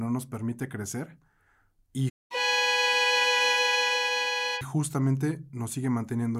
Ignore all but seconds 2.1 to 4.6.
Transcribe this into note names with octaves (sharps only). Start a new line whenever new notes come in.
B4 G#5